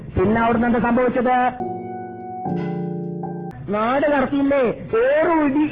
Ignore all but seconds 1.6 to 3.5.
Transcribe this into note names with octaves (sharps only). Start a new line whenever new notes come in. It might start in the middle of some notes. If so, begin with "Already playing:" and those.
Already playing: A#2 F#3 F#5
D3 F3 G#3 G5
G5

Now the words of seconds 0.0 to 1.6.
പിന്നെ അവിടുന്ന് എന്താ സംഭവിച്ചത്?